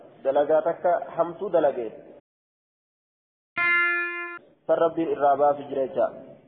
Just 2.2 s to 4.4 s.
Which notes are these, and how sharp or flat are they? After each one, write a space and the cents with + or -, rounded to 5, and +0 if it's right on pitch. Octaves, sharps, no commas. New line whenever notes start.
F4 -10